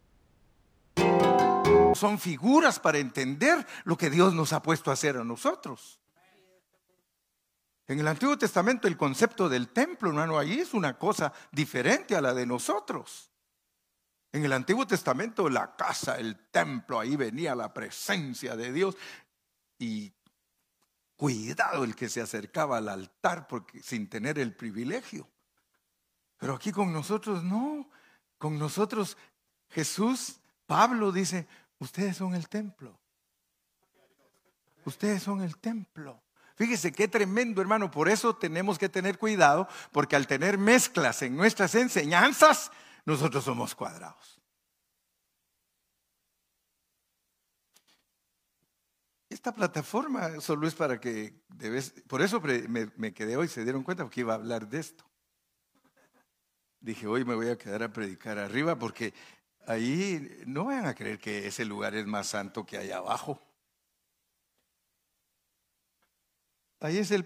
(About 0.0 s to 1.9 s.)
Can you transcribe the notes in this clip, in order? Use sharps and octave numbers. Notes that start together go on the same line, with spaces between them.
F3 G3 A#3 F5
B3 E4
F4 C5
E2 F#3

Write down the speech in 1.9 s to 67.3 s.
son figuras para entender lo que Dios nos ha puesto a hacer a nosotros. En el Antiguo Testamento el concepto del templo, hermano, ahí es una cosa diferente a la de nosotros. En el Antiguo Testamento la casa, el templo, ahí venía la presencia de Dios y cuidado el que se acercaba al altar porque sin tener el privilegio. Pero aquí con nosotros no, con nosotros Jesús, Pablo dice, ustedes son el templo. Ustedes son el templo. Fíjese qué tremendo, hermano. Por eso tenemos que tener cuidado, porque al tener mezclas en nuestras enseñanzas, nosotros somos cuadrados. Esta plataforma solo es para que debes, por eso me, quedé hoy, se dieron cuenta porque iba a hablar de esto. Dije, hoy me voy a quedar a predicar arriba porque ahí no vayan a creer que ese lugar es más santo que allá abajo. Ahí es el